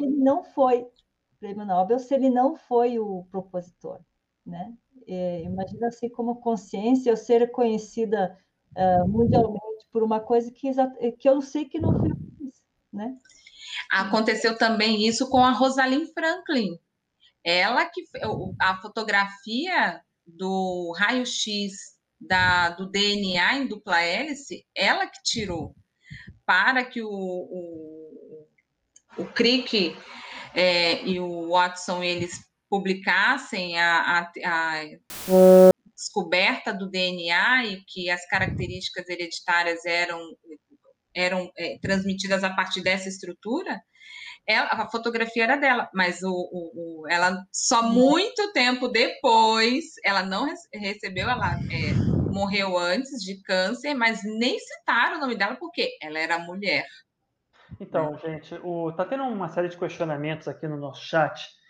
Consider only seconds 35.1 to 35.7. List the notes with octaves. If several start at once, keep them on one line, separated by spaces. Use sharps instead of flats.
F#3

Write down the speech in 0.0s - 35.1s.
Se ele não foi prêmio Nobel, se ele não foi o propositor, né? É, imagina assim como consciência eu ser conhecida uh, mundialmente por uma coisa que, que eu sei que não foi isso, né? Aconteceu também isso com a Rosalind Franklin. Ela que a fotografia do raio-x do DNA em dupla hélice, ela que tirou, para que o, o, o Crick é, e o Watson eles publicassem a, a, a